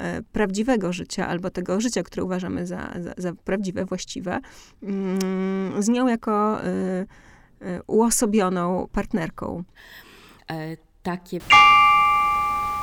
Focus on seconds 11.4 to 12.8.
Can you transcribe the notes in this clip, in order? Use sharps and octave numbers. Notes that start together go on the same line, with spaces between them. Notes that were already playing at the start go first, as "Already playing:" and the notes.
G#5 D6 C7 D7 F7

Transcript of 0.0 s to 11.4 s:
e, prawdziwego życia, albo tego życia, które uważamy za, za, za prawdziwe, właściwe, mm, z nią jako e, e, uosobioną partnerką takie